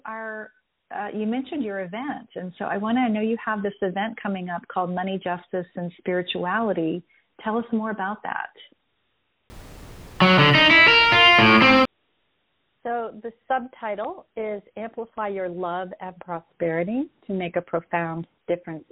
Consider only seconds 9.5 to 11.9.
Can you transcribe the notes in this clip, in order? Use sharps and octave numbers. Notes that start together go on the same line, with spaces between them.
F#3
D3
D#4
E4
A#4
F4
A2
C4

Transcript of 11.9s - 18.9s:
So the subtitle is Amplify Your Love and Prosperity to Make a Profound Difference